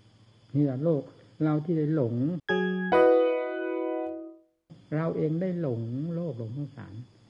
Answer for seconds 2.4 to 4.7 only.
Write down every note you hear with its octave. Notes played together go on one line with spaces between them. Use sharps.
F#3 G#4 G#6
E4 F#4 B4 D#5 F#5